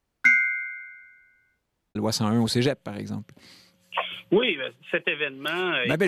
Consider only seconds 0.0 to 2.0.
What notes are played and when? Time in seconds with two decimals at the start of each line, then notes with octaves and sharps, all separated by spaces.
0.24 F#6 G6 C7 C#7